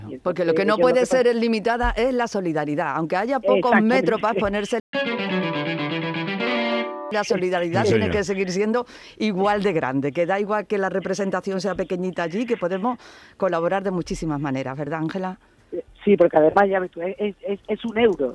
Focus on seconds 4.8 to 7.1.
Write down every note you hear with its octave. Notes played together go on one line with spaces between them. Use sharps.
C#4 C#5 E5
A#3
G4 B4
G3
F#3 D4
E3 E4
D3
E3
D3
E3
E3
E3
G3
A#3 D4 F#4
B3
A#3 D4 E4
D4 F#4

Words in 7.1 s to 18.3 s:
la solidaridad, Sí, tiene señor. que seguir siendo igual de grande. Que da igual que la representación sea pequeñita allí, que podemos colaborar de muchísimas maneras, ¿verdad, Ángela? Sí, porque además ya ves tú, es, es, es un euro,